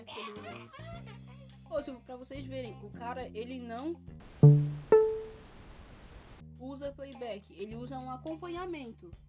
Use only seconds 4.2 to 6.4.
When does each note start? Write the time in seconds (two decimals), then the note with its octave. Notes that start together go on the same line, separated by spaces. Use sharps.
4.43 D3
4.92 A4